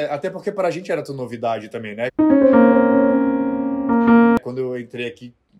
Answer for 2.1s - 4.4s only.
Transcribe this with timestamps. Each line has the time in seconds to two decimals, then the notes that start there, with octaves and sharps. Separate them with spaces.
2.19 D#4
2.30 C#4
2.41 C4
2.53 A#3
2.72 C4
2.92 C#4
3.11 C#4
3.89 A#3
4.07 A#3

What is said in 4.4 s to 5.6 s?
Quando eu entrei aqui